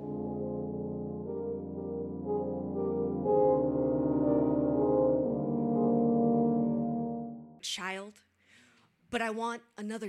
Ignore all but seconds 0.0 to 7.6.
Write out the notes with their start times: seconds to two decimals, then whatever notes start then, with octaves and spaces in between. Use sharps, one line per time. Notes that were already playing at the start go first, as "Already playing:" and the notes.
Already playing: F2 D3 F3 G#3
0.24 G#4 C5
1.24 F2 D3 G3 A#3 G4 A#4
1.73 G4 A#4
2.24 G#4 C5
2.74 G4 A#4
3.23 D2 C3 D#3 G#4 C5
4.22 A#4 D5
4.73 G#4 C5
5.22 D#2 D3 G3 A#3
5.72 G#4 C5